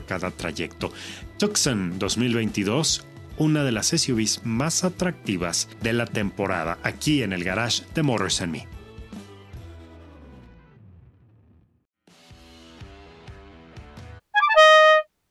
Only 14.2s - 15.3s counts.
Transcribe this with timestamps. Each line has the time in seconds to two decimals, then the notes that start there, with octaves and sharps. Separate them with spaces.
14.34 G#5
14.41 D6
14.48 A5
14.55 D#5